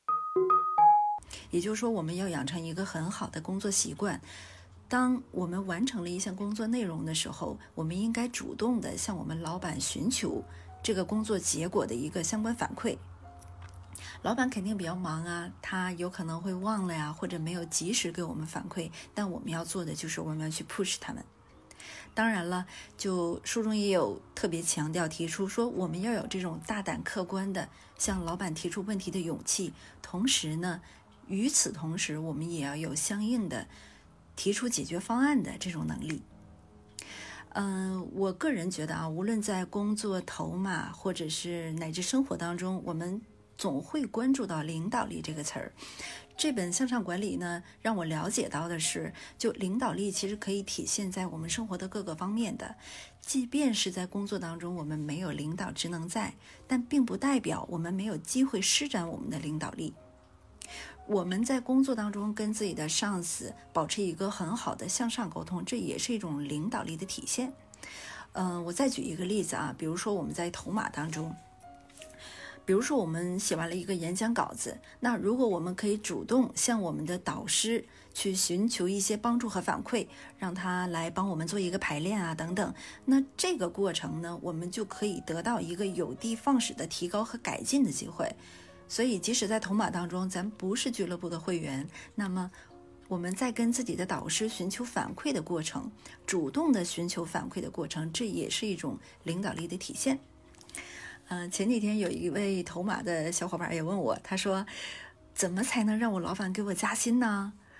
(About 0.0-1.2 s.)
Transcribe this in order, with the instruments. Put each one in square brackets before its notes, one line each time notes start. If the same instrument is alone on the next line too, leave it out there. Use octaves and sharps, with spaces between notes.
[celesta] D#6
F#4
D#6
G#5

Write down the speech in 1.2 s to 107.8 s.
也就是说，我们要养成一个很好的工作习惯。当我们完成了一项工作内容的时候，我们应该主动的向我们老板寻求这个工作结果的一个相关反馈。老板肯定比较忙啊，他有可能会忘了呀，或者没有及时给我们反馈。但我们要做的就是我们要去 push 他们。当然了，就书中也有特别强调提出说，我们要有这种大胆客观的向老板提出问题的勇气，同时呢，与此同时，我们也要有相应的提出解决方案的这种能力。嗯，我个人觉得啊，无论在工作、头马，或者是乃至生活当中，我们总会关注到领导力这个词儿。这本向上管理呢，让我了解到的是，就领导力其实可以体现在我们生活的各个方面的。即便是在工作当中，我们没有领导职能在，但并不代表我们没有机会施展我们的领导力。我们在工作当中跟自己的上司保持一个很好的向上沟通，这也是一种领导力的体现。嗯，我再举一个例子啊，比如说我们在头马当中，比如说我们写完了一个演讲稿子，那如果我们可以主动向我们的导师去寻求一些帮助和反馈，让他来帮我们做一个排练啊等等，那这个过程呢，我们就可以得到一个有的放矢的提高和改进的机会。所以，即使在头马当中，咱不是俱乐部的会员，那么我们在跟自己的导师寻求反馈的过程，主动的寻求反馈的过程，这也是一种领导力的体现。嗯，前几天有一位头马的小伙伴也问我，他说：“怎么才能让我老板给我加薪呢？”